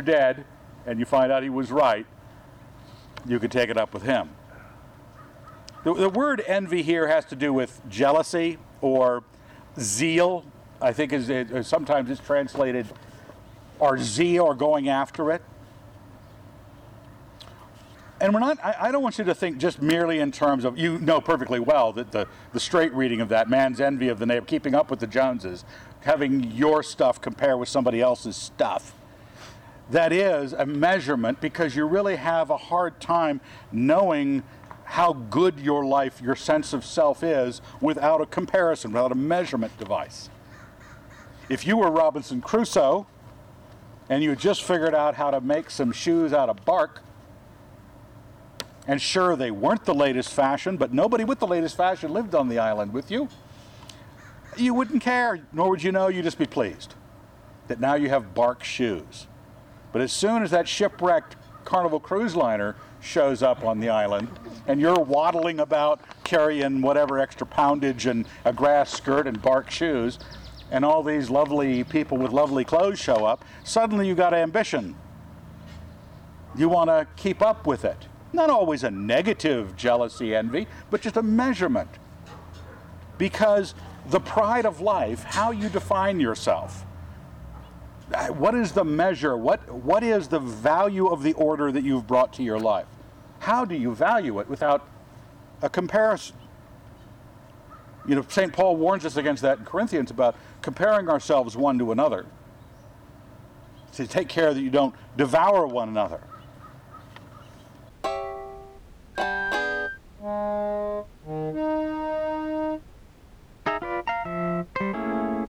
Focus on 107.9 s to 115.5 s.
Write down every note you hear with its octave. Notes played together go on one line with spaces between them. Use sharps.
G4 C#5 E5
G3 F#5 A5 G6
B3 D4 G#4
G#3
D#3
D#4
D#4 G#4 E5 A#5
F4 B4 D5
F5 A#5
F3 E5
G3 C5
A3 A#3 C#4 E4 G#4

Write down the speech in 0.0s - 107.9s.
dead and you find out he was right, you can take it up with him. The, the word envy here has to do with jealousy or zeal. I think is it, uh, sometimes it's translated or zeal or going after it. And we're not, I, I, don't want you to think just merely in terms of, you know perfectly well that the, the straight reading of that, man's envy of the neighbor, keeping up with the Joneses, having your stuff compare with somebody else's stuff. That is a measurement because you really have a hard time knowing how good your life, your sense of self is without a comparison, without a measurement device. If you were Robinson Crusoe and you had just figured out how to make some shoes out of bark, and sure, they weren't the latest fashion, but nobody with the latest fashion lived on the island with you, you wouldn't care, nor would you know, you'd just be pleased that now you have bark shoes. But as soon as that shipwrecked Carnival cruise liner shows up on the island, and you're waddling about carrying whatever extra poundage and a grass skirt and bark shoes, and all these lovely people with lovely clothes show up, suddenly you got ambition. You want to keep up with it. Not always a negative jealousy, envy, but just a measurement. Because the pride of life, how you define yourself, what is the measure? What, what is the value of the order that you've brought to your life? How do you value it without a comparison? You know, St. Paul warns us against that in Corinthians about comparing ourselves one to another. To take care that you don't devour one another.